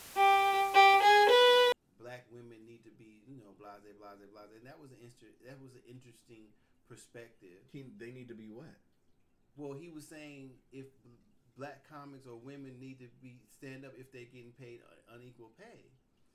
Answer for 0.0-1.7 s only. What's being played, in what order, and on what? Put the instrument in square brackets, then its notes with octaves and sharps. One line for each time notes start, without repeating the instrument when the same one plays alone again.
[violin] G4
G4
G#4
B4